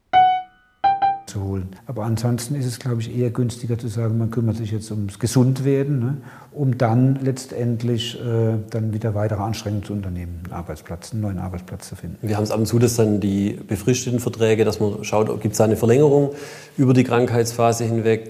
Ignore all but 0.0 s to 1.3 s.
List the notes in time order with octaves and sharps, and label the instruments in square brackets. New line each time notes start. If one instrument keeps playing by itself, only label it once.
[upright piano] F#5
G5
G5